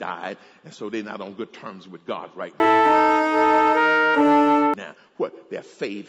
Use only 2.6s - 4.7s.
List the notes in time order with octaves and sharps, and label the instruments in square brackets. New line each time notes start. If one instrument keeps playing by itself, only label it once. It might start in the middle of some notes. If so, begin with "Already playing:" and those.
Already playing: [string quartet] E4 [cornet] A4
[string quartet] D#4
[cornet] A4
A#4
[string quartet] D4 [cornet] A4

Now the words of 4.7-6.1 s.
now. What their faith